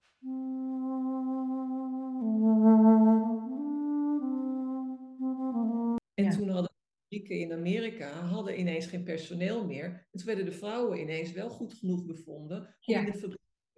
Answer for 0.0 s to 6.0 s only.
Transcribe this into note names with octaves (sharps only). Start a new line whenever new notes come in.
C4
A3
A#3
C4
D4
C4
C4
C4
A#3
A3
A#3